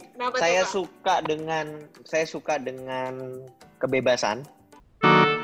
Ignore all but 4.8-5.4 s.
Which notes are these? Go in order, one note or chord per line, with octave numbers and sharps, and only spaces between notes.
D#3 F#3 A#3 D4 F#4 A4